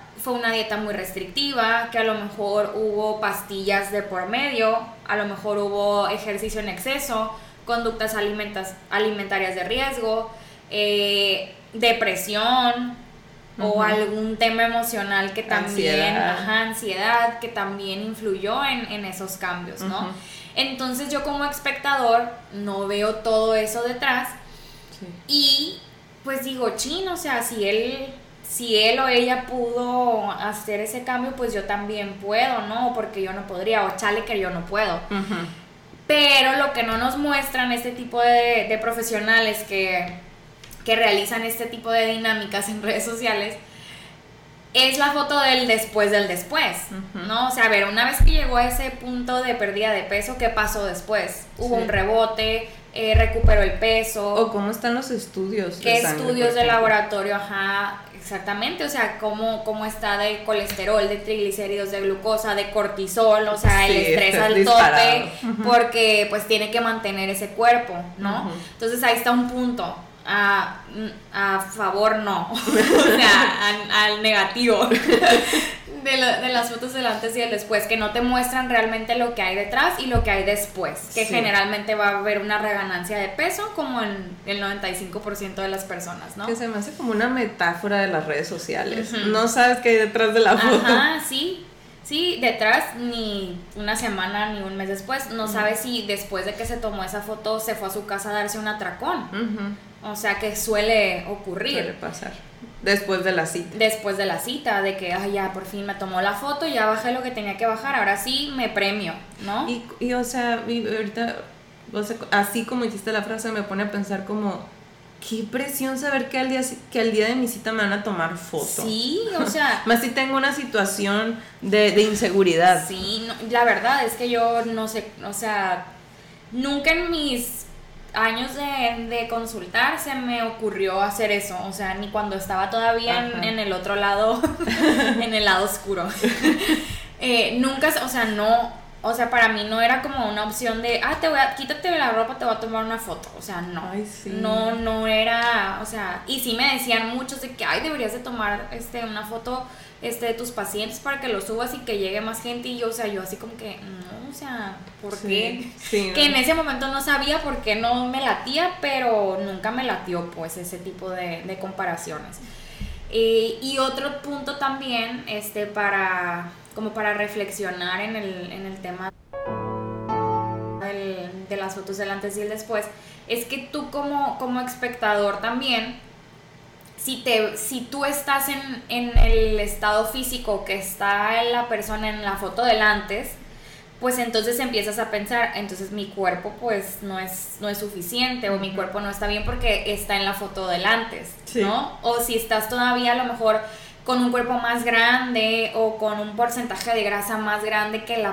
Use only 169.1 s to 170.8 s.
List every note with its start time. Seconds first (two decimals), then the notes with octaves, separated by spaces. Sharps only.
169.33 C#5
169.45 A2 F#3 A3 B4
170.09 A2 F#3 A3 A4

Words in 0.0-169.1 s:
fue una dieta muy restrictiva, que a lo mejor hubo pastillas de por medio, a lo mejor hubo ejercicio en exceso, conductas alimentas- alimentarias de riesgo, eh, depresión o algún tema emocional que también, Ansiedad. ajá, ansiedad, que también influyó en, en esos cambios, ¿no? Entonces yo como espectador no veo todo eso detrás Sí. y pues digo, chin, o sea, si él, si él o ella pudo hacer ese cambio, pues yo también puedo, ¿no? Porque yo no podría, o chale que yo no puedo. Pero lo que no nos muestran este tipo de, de profesionales que, que realizan este tipo de dinámicas en redes sociales es la foto del después del después. ¿no? O sea, a ver, una vez que llegó a ese punto de pérdida de peso, ¿qué pasó después? Hubo Sí. un rebote, eh, recuperó el peso. O cómo están los estudios. ¿Qué estudios de laboratorio? Ajá, exactamente. O sea, cómo, cómo está de colesterol, de triglicéridos, de glucosa, de cortisol, o sea, el estrés al disparado. tope, porque pues tiene que mantener ese cuerpo, ¿no? Entonces ahí está un punto. A, a favor no, o sea, al, al negativo de, de las fotos del antes y del después, que no te muestran realmente lo que hay detrás y lo que hay después, que Sí. generalmente va a haber una reganancia de peso como en el 95% de las personas, ¿no? Que se me hace como una metáfora de las redes sociales. No sabes qué hay detrás de la foto. Ajá, sí. Sí, detrás ni una semana ni un mes después, no sabes si después de que se tomó esa foto se fue a su casa a darse un atracón. O sea, que suele ocurrir. Suele pasar. Después de la cita. después de la cita, de que, ay, ya por fin me tomó la foto, ya bajé lo que tenía que bajar, ahora sí me premio, ¿no? Y, y, o sea, y ahorita, o sea, así como hiciste la frase, me pone a pensar como, qué presión saber que al día, que al día de mi cita me van a tomar foto. sí, o sea, Más si tengo una situación de, de inseguridad. sí, no, la verdad es que yo no sé, o sea, nunca en mis años de, de consultar se me ocurrió hacer eso, o sea, ni cuando estaba todavía en, en el otro lado, en el lado oscuro. Eh, nunca, o sea, no, o sea, para mí no era como una opción de, ah, te voy a, quítate la ropa, te voy a tomar una foto. O sea, no. Ay, sí. No, no era, o sea, y sí me decían muchos de que, ay, deberías de tomar este, una foto este, de tus pacientes para que lo subas y que llegue más gente. Y yo, o sea, yo así como que, no, o sea, ¿por Sí, qué? sí, que ¿no? en ese momento no sabía por qué no me latía, pero nunca me latió, pues, ese tipo de, de comparaciones. Eh, y otro punto también, este, para, como para reflexionar en el, en el tema